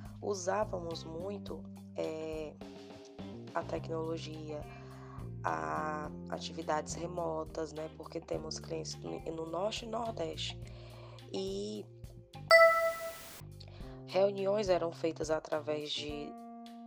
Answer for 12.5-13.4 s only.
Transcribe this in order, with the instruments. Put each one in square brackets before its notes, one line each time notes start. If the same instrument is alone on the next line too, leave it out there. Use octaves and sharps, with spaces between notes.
[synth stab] E5